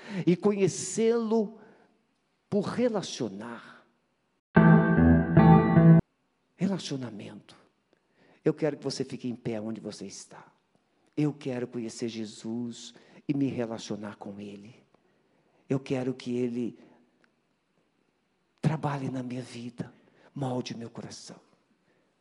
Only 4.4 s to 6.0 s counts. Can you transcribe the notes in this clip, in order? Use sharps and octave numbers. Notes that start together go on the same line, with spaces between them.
E3 A3 G4
E2
E3 A3 G4
E3